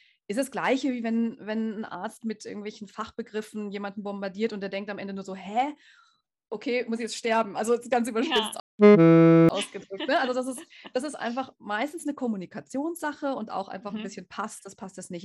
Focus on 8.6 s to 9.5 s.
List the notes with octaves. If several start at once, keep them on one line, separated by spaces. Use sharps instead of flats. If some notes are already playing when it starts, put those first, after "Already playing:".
G#3
E3